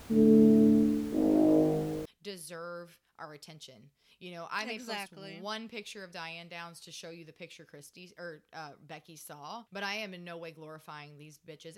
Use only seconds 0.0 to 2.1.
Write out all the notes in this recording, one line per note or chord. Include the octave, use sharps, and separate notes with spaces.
A2 D3 A3
G#1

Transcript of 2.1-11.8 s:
deserve our attention. You know, I may Exactly. post one picture of Diane Downs to show you the picture Christy or uh, Becky saw, but I am in no way glorifying these bitches.